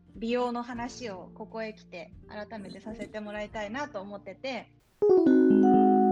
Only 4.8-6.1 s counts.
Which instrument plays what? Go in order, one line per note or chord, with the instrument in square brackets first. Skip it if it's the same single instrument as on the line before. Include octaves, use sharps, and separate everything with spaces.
[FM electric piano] G#4
F#4
E4
[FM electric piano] C4 D#4 [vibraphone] F#4
[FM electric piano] G#3
[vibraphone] F#5
[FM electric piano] G#3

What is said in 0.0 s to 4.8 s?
美容の話をここへ来て改めてさせてもらいたいなと思ってて。